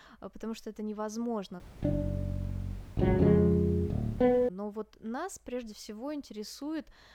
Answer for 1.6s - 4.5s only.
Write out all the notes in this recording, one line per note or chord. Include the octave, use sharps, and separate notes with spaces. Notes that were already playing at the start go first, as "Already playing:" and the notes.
F#1 D4
G#1 C#2 F#3
F2 C#3 F3 G#3
D1
B3